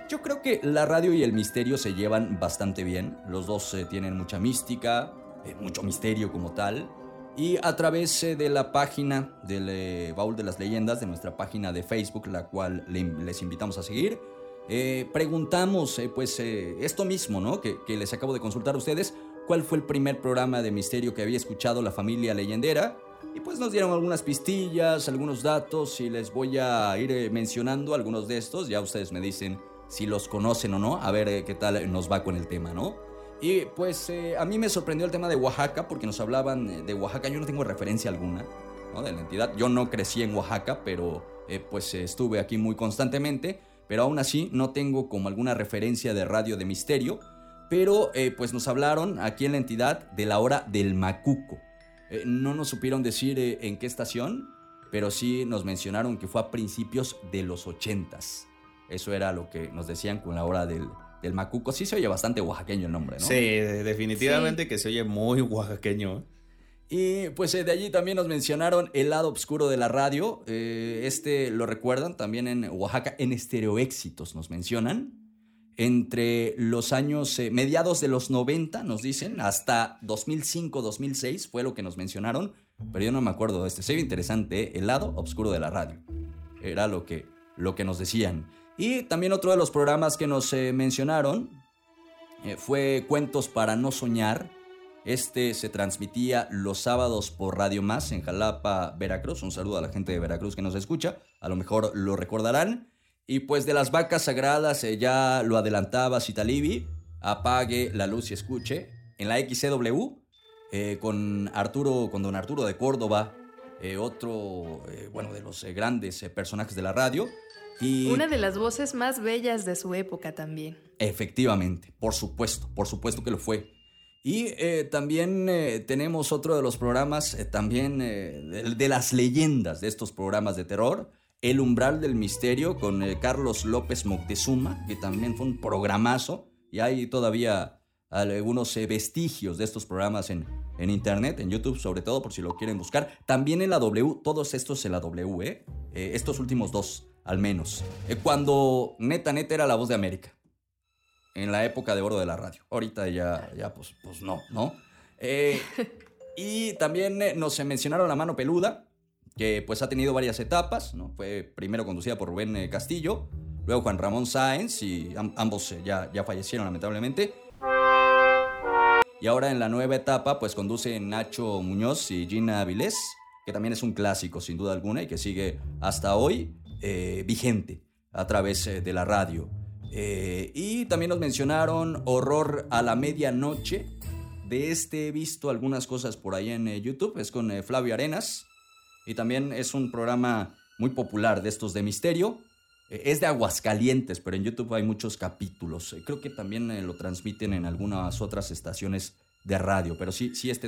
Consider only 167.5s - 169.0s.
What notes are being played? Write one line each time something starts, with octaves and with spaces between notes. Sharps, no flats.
C4 G4 C5
D4 F#4 A#4